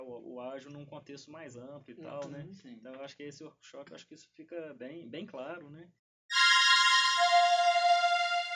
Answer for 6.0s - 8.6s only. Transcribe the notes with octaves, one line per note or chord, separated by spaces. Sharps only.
C6 F6 G#6 A#6
F5